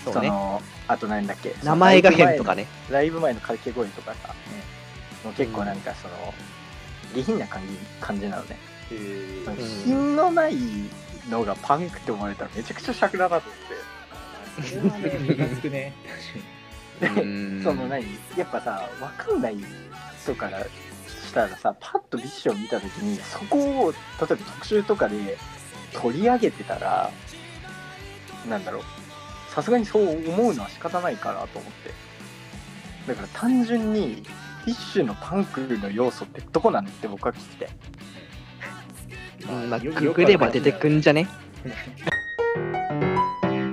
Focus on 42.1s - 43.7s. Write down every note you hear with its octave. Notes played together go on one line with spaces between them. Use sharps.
A#6
A#4
D#1
F#5
D3
F#1
B5
C2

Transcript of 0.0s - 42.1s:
そね。そうのあと何だっけ？名前が変とかね。ライブ前の掛け声とかさ、もう結構なんかその、下品な感じ感じなのね、品のないのがパンクって思われたらめちゃくちゃ癪だなと思それはねムカつくね確かにって、うん。その何？やっぱさ分かんない 人からしたらさパッと BiSHを見た時にそこを例えば特集とかで 取り上げてたらなんだろう？さすがにそう思うのは仕方ないかなと思って。だから単純に BiSHのパンクの要素ってどこなのって僕は聞きたい。まあよググれば出てくんじゃね？